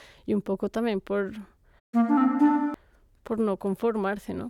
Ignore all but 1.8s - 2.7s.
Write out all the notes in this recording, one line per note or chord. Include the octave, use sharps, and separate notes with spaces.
A#3
D4
C4
D4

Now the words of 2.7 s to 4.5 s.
por no conformarse, ¿no?